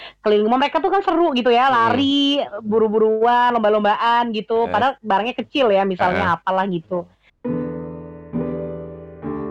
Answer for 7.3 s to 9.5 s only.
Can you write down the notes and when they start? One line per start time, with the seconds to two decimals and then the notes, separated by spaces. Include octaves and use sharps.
7.44 E2 D3 B3 B4
8.33 E2 D3 G3 B3 D5
8.40 B4
8.49 D5
9.22 D2 D3 G3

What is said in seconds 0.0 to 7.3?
keliling rumah mereka tuh kan seru gitu ya, lari, buru-buruan, lomba-lombaan gitu. Eh. Padahal barangnya kecil ya, misalnya apalah gitu.